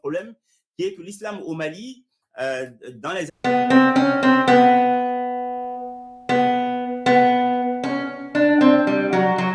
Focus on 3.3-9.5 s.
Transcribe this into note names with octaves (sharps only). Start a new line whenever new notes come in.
B3
C4
C#4
C4
B3
B3
B3
C#4
D4
C4
G3
F#3
F#3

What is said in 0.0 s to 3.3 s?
problème, qui est que l'islam au Mali, euh, dans les